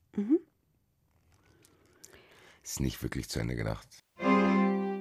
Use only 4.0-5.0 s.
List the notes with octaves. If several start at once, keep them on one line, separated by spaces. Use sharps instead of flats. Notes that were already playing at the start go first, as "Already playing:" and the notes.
G3 C4 F4 G#4 C5 D5
G4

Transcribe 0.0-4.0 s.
Mhm. Ist nicht wirklich zu Ende gedacht.